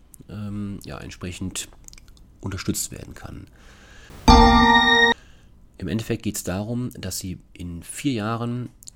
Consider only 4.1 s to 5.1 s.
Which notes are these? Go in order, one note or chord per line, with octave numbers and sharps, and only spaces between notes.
A#3 B3 G5 A5 D6 A#6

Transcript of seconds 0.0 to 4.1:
ähm, ja, entsprechend unterstützt werden kann.